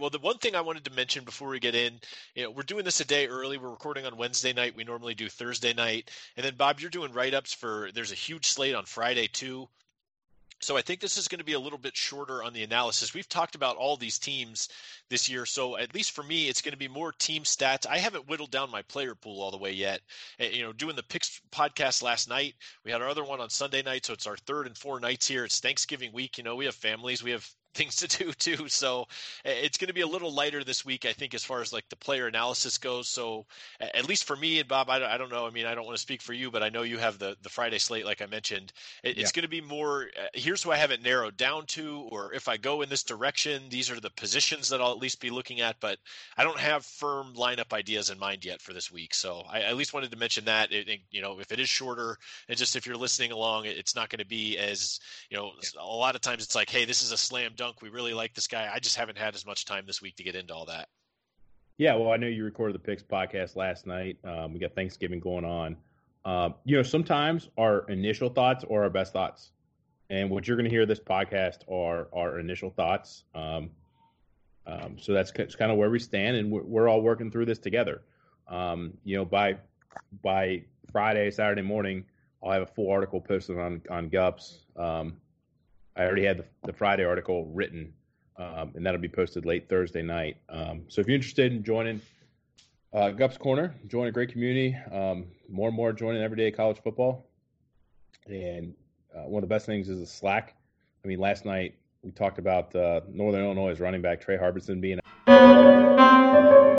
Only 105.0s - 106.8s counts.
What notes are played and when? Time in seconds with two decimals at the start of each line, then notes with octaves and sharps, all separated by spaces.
105.28 B3 C#5
105.36 C5
105.45 C#5
105.54 D5
105.63 C#5
105.98 C4
106.33 D5
106.51 C#5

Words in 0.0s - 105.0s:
Well, the one thing I wanted to mention before we get in, you know, we're doing this a day early. We're recording on Wednesday night. We normally do Thursday night, and then Bob, you're doing write ups for. There's a huge slate on Friday too. So I think this is going to be a little bit shorter on the analysis. We've talked about all these teams this year, so at least for me, it's going to be more team stats. I haven't whittled down my player pool all the way yet. You know, doing the picks podcast last night, we had our other one on Sunday night, so it's our third and four nights here. It's Thanksgiving week. You know, we have families, we have things to do too. So it's going to be a little lighter this week, I think, as far as like the player analysis goes. So at least for me and Bob, I, I don't know. I mean, I don't want to speak for you, but I know you have the the Friday slate, like I mentioned. It, yeah. It's going to be more. Uh, here's who I have it narrowed down to, or if I go in this direction, these are the positions that I'll at least be looking at. But I don't have firm lineup ideas in mind yet for this week. So I, at least wanted to mention that. It, it, you know, if it is shorter, and just if you're listening along, it's not going to be as you know. Yeah. A lot of times it's like, hey, this is a slam dunk. We really like this guy. I just haven't had as much time this week to get into all that. Yeah, well, I know you recorded the picks podcast last night. Um, we got Thanksgiving going on. Um, you know, sometimes our initial thoughts are our best thoughts, and what you're going to hear this podcast are our initial thoughts. Um, um, so that's, that's kind of where we stand, and we're, we're all working through this together. Um, you know, by by Friday, Saturday morning, I'll have a full article posted on on Gups. Um, I already had the, the Friday article written, um, and that'll be posted late Thursday night. Um, so if you're interested in joining uh, Gups Corner, join a great community. Um, more and more joining everyday college football. And uh, one of the best things is the Slack. I mean, last night we talked about uh, Northern Illinois' running back Tre Harbison being